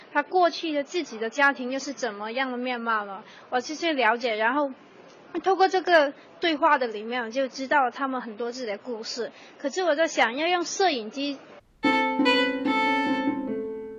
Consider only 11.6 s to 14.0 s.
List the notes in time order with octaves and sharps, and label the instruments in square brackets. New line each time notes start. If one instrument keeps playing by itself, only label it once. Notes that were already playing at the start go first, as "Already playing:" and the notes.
[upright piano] C4 [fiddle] A4
[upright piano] C4
[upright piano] C#4 [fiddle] B4
[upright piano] C4 [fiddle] A4
[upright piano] C#4
C4
C4
A3